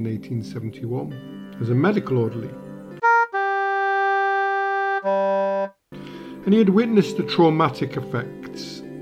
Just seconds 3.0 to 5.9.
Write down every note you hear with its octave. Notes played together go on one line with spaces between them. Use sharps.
A#4
G4
G3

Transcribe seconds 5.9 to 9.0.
and he had witnessed the traumatic effects